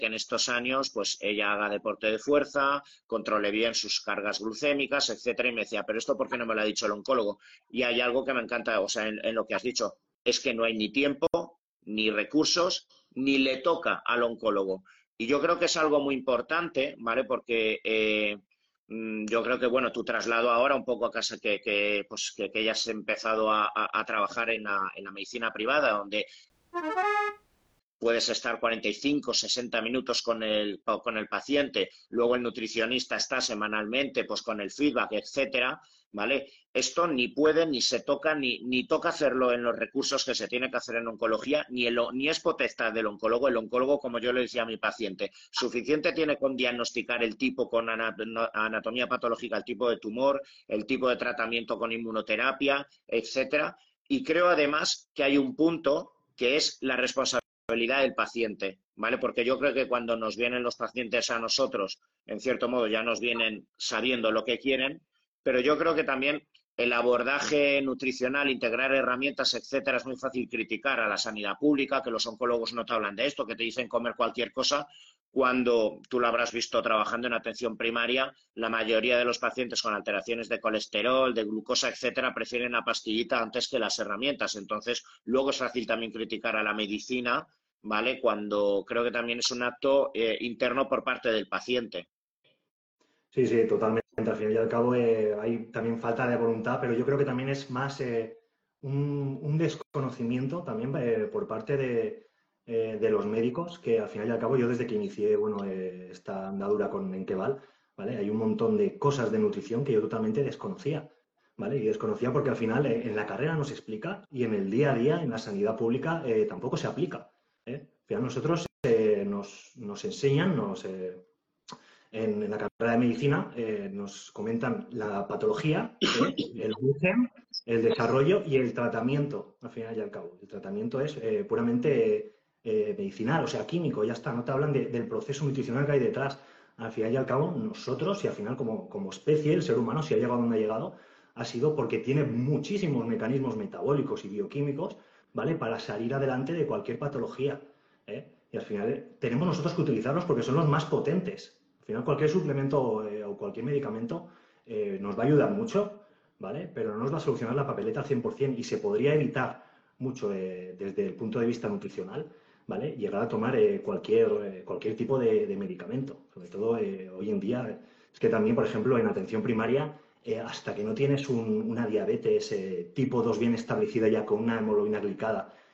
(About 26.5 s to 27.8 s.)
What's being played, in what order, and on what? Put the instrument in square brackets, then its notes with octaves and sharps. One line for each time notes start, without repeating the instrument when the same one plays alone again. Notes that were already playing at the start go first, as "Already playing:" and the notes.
[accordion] F4
D#4
A4
F#4
G#4